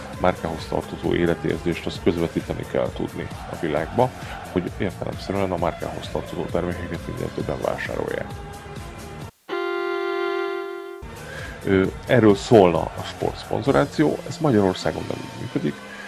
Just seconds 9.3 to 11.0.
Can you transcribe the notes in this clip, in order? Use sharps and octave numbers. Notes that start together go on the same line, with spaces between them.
F4 G4